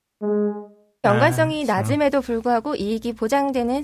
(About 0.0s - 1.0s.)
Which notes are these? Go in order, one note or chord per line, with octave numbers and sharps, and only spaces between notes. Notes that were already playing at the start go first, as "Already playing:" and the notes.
G#3